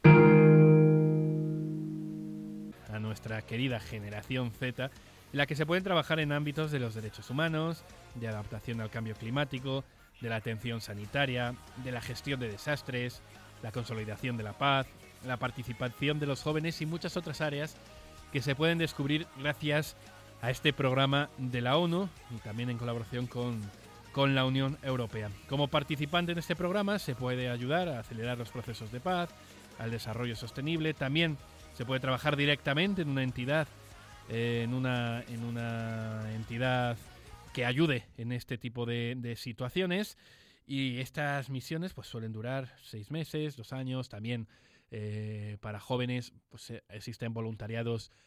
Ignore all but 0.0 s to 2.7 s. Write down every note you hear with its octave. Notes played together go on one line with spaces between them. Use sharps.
D#3 G#3 F4 D7